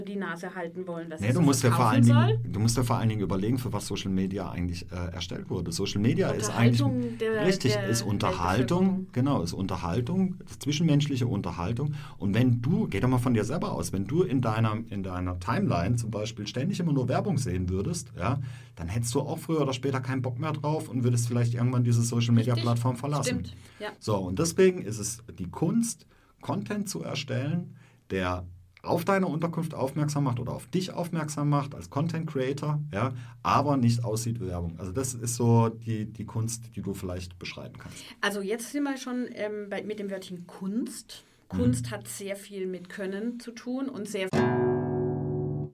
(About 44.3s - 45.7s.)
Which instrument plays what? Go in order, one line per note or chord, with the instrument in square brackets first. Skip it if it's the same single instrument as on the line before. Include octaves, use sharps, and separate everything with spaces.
[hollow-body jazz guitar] D2 G#2 B2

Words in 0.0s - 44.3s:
die Nase halten wollen. Was nee, du musst, ja vor allen Dingen, du musst ja vor allen Dingen überlegen, für was Social Media eigentlich äh, erstellt wurde. Social Media ist eigentlich der, richtig, der, ist Unterhaltung, genau, ist Unterhaltung, ist zwischenmenschliche Unterhaltung. Und wenn du, geh doch mal von dir selber aus, wenn du in deiner, in deiner Timeline Timeline zum Beispiel ständig immer nur Werbung sehen würdest, ja, dann hättest du auch früher oder später keinen Bock mehr drauf und würdest vielleicht irgendwann diese Social Media Plattform verlassen. Stimmt. Ja. So, und deswegen ist es die Kunst, Content zu erstellen, der auf deine Unterkunft aufmerksam macht oder auf dich aufmerksam macht als Content Creator, ja, aber nicht aussieht wie Werbung. Also das ist so die, die Kunst, die du vielleicht beschreiben kannst. Also jetzt sind wir schon ähm, bei, mit dem Wörtchen Kunst. Kunst mhm. hat sehr viel mit Können zu tun und sehr